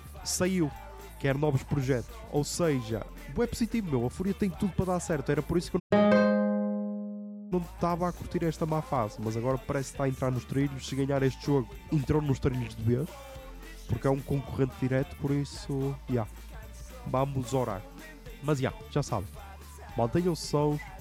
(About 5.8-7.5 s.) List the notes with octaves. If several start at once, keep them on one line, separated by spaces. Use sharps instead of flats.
G#3
C5